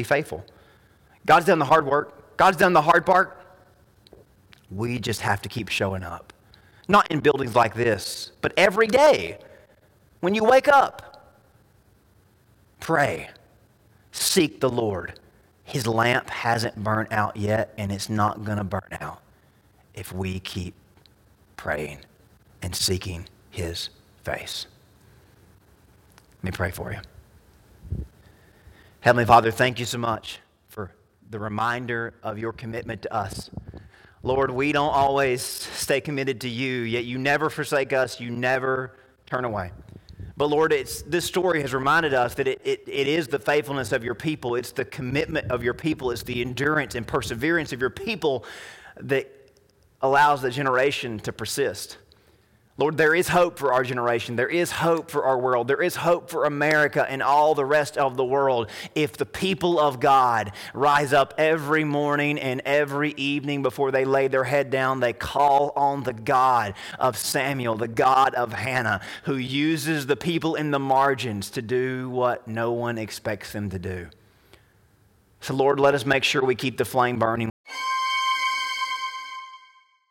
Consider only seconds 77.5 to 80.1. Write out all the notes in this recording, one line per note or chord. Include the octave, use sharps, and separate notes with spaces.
C6 G6 C#7